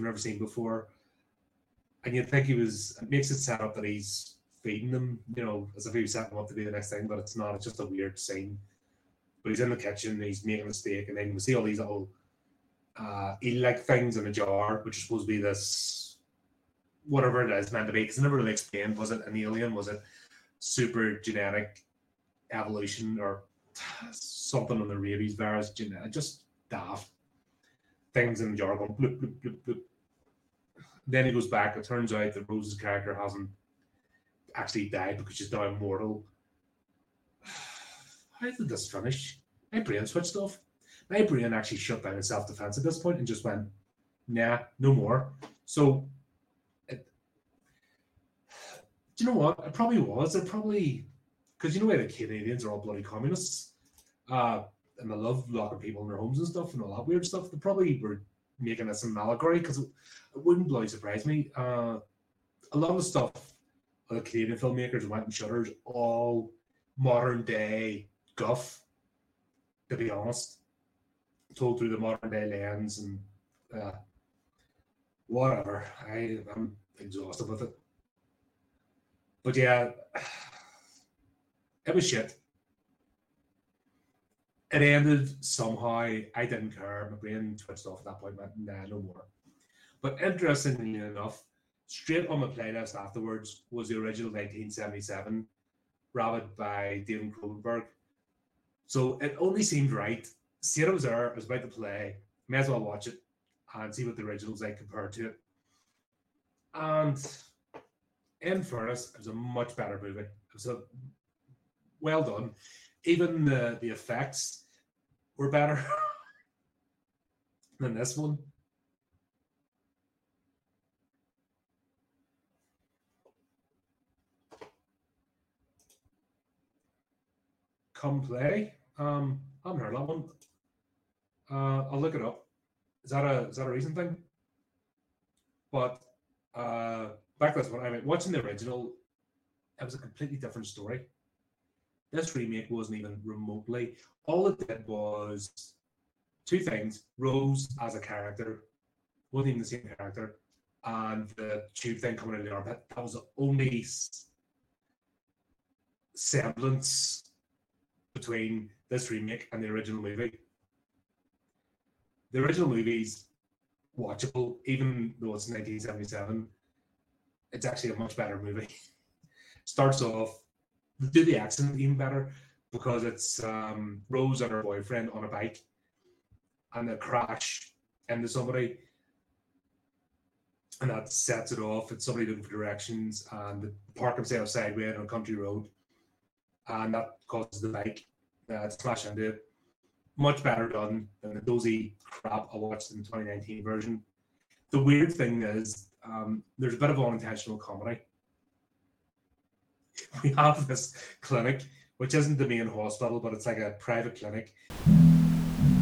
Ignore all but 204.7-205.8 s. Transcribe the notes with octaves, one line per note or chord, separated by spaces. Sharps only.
E3 G#3 B3
D3 F#3 B3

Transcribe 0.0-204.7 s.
never seen before. And you'd think he was it makes it set up that he's feeding them, you know, as if he was setting them up to be the next thing, but it's not, it's just a weird scene. But he's in the kitchen, he's making a steak, and then we see all these little uh like things in a jar, which is supposed to be this whatever it is meant to be, because never really explained, was it an alien? Was it super genetic evolution or something on the rabies virus genetic just daft things in the jar going bloop, bloop, bloop, bloop. Then he goes back. It turns out that Rose's character hasn't actually died because she's now immortal. How did this finish? My brain switched off. My brain actually shut down in self defense at this point and just went, nah, no more. So, it, do you know what? It probably was. It probably, because you know why the Canadians are all bloody communists, uh, and they love locking people in their homes and stuff and all that weird stuff. They probably were making this an allegory because it, it, wouldn't bloody surprise me. Uh, a lot of the stuff the Canadian filmmakers went and Shudder's all modern day guff, to be honest, told through the modern day lens and uh, whatever. I, I'm exhausted with it. But yeah, it was shit. It ended somehow. I didn't care. My brain twitched off at that point. Went, nah, no more. But interestingly enough, straight on my playlist afterwards was the original 1977 Rabid by David Cronenberg. So it only seemed right. It was there, I was about to play, may as well watch it and see what the original's like compared to it. And in fairness, it was a much better movie. It was a well done. Even the, the effects were better than this one. come play. Um, I haven't heard that one. Uh, I'll look it up. Is that a is that a recent thing? But uh, back to this one. I mean, watching the original, it was a completely different story. This remake wasn't even remotely. All it did was two things: Rose as a character wasn't even the same character, and the tube thing coming in the armpit. That was the only semblance between this remake and the original movie. The original movie's watchable, even though it's 1977. It's actually a much better movie. Starts off, do the accent even better because it's um, Rose and her boyfriend on a bike, and they crash into somebody, and that sets it off. It's somebody looking for directions, and the park themselves sideways on a country road, and that causes the bike uh, to smash into it. Much better done than the dozy crap I watched in the 2019 version. The weird thing is, um, there's a bit of unintentional comedy. We have this clinic, which isn't the main hospital, but it's like a private clinic,